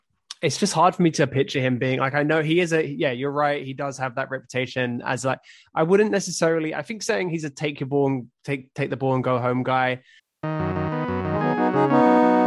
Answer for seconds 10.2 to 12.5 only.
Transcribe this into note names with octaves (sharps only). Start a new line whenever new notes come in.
D#3
F#2
D#3
B3
F#2
D#3
G#3
F#3 B3 G#4
F#3 B3 D#4
C#3 D#4 G#4
B3 C#4 D#4
F#3
F#3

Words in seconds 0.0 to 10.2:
It's just hard for me to picture him being like I know he is a yeah you're right he does have that reputation as like I wouldn't necessarily I think saying he's a take your ball and take take the ball and go home guy